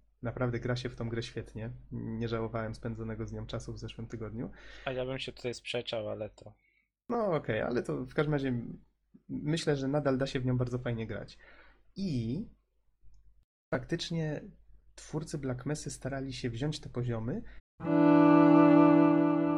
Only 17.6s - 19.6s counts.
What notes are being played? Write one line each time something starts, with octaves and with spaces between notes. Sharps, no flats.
E3 D4